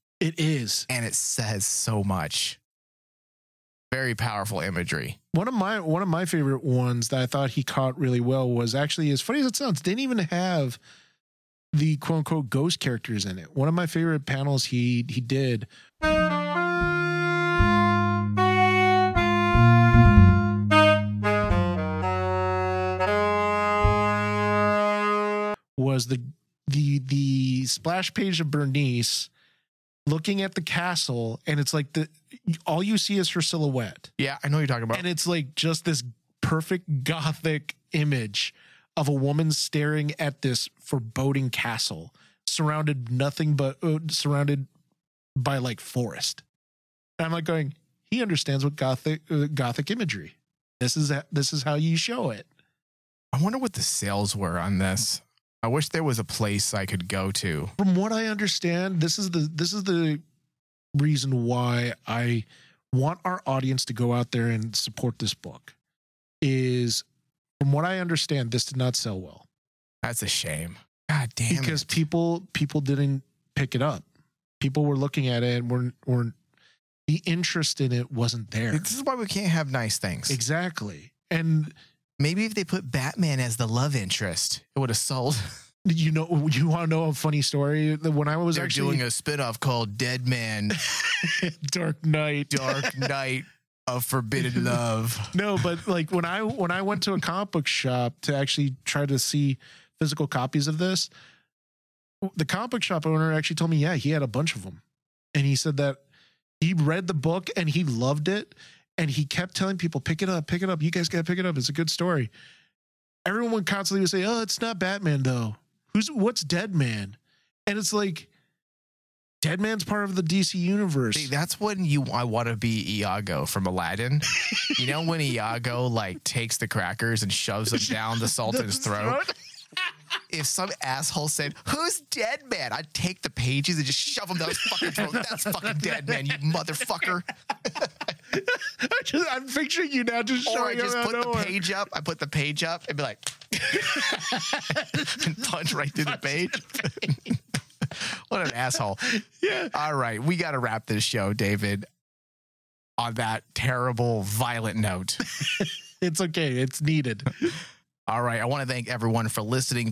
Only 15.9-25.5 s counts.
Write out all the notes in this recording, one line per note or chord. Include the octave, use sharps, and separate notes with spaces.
F3 D#4
F#3
F3
D4
F4
D#3
G#2
F#4
G#2 F4
A#2
A#2
G#2
F#2
G#2
D#4
G#3
F2
F#2 F3
D#3
F#3
F#3
G#3
G#2